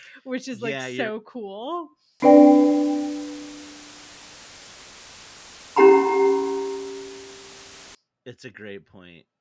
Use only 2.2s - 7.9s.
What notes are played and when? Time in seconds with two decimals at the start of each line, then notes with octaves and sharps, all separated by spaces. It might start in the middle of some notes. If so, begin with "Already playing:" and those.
2.22 C4 D4 B4 D5 G5
5.76 C#4 E4 G4 F#5 A#5 B5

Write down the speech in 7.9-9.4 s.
It's a great point.